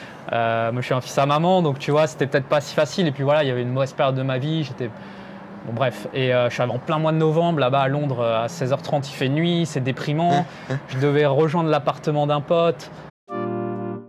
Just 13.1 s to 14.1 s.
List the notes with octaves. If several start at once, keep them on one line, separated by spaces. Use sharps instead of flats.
A#2 G3 D4 F4 D5
F4